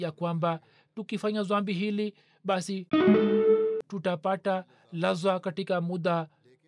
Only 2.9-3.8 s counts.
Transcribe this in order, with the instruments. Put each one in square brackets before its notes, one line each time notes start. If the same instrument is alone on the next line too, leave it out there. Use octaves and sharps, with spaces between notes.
[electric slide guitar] D#4
F#4
G#3
A4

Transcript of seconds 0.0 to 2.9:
ya kwamba tukifanya zambi hili basi